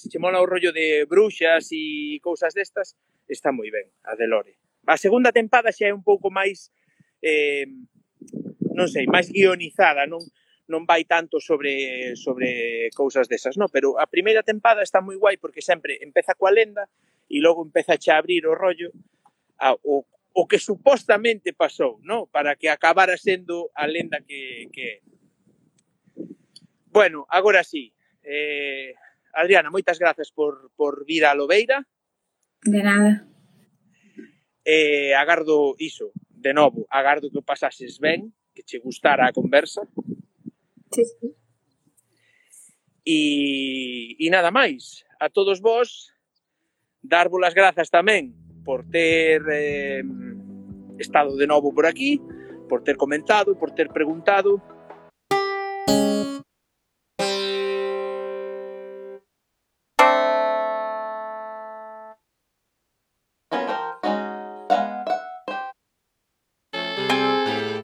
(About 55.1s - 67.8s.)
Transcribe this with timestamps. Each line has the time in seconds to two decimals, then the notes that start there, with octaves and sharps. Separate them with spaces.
55.31 G4
55.88 G#3 C#4
57.19 G3 C4
59.99 A3 C4 D4
63.52 A#3 B3 C#4 F4 F#4
63.67 F3 G4 A#4 C5
64.03 G#3 A#3 C#4 D#4 F#4
64.70 G#3 B3 F#4 F5 F#5
65.07 E5 F#5
65.48 G4 C5
66.74 F3 A3 C#4 A4
66.96 C3 G3 G#4
67.10 C4 G#5
67.45 A2 G#3 A#3 G4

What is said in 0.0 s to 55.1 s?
Se che mola o rollo de bruxas e cousas destas, está moi ben, a de Lore. A segunda tempada xa é un pouco máis, eh, non sei, máis guionizada, non, non vai tanto sobre sobre cousas desas, no, Pero a primeira tempada está moi guai porque sempre empeza coa lenda e logo empeza a abrir o rollo a, o, o que supostamente pasou, no, Para que acabara sendo a lenda que, que Bueno, agora sí. Eh, Adriana, moitas grazas por, por vir a Lobeira. De nada. Eh, agardo iso, de novo, agardo que o pasases ben, que che gustara a conversa. Sí. E, e nada máis, a todos vós, darvos as grazas tamén por ter eh, estado de novo por aquí, por ter comentado, por ter preguntado,